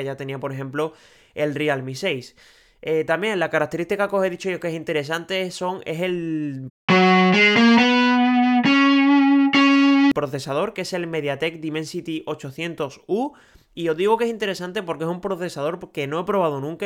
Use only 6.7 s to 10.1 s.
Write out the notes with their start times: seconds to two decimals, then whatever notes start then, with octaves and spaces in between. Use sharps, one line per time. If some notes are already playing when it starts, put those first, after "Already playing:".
6.90 F#3
7.34 G#3
7.56 A#3
7.78 B3
8.66 C#4
9.55 C#4